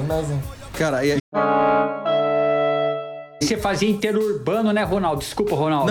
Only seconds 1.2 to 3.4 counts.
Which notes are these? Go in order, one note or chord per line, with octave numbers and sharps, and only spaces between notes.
D3 G#3 C#4
D3 E5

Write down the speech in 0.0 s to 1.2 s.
Hein? Cara, e E aí.